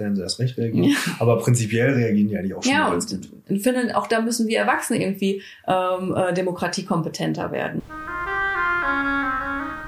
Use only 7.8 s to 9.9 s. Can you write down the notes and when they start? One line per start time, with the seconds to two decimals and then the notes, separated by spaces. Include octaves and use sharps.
7.89 D#4
8.08 F4
8.26 G4
8.55 F4
8.83 C#4
9.03 C#4
9.22 C4
9.40 C#4
9.60 D#4